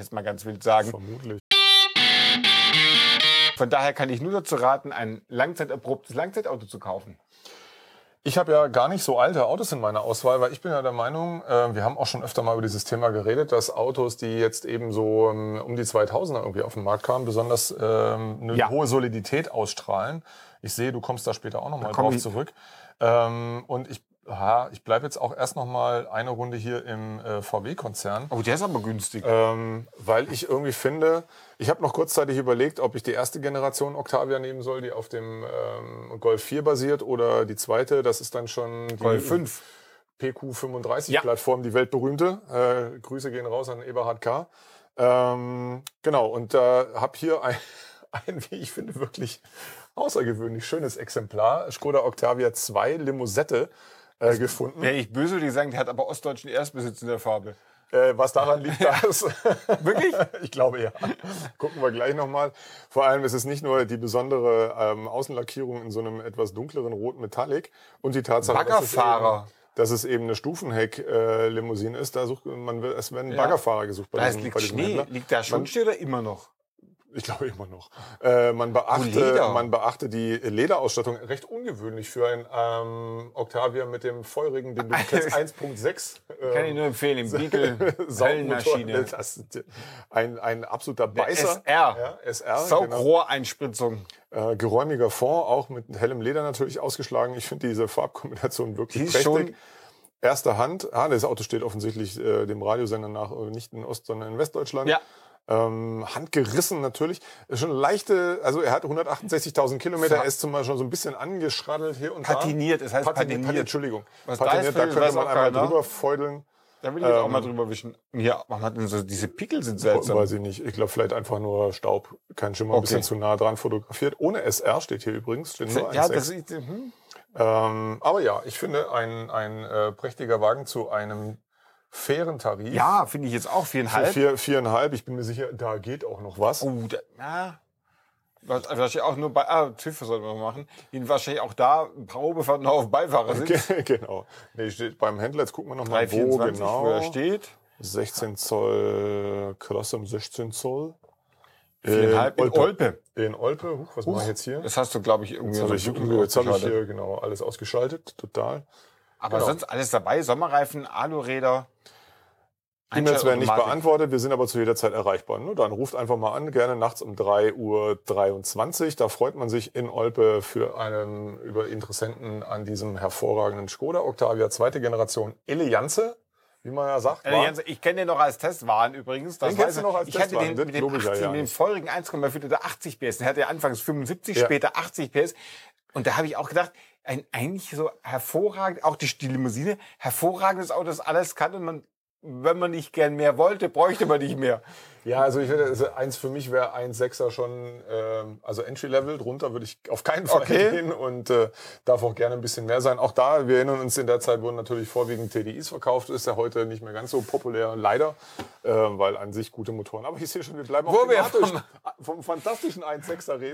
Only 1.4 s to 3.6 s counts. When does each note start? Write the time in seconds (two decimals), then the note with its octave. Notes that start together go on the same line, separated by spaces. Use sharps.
1.52 G4
1.96 A2 B3
2.45 A2 G4
2.73 D#3
2.94 A#3 D4
3.21 A#4 D#5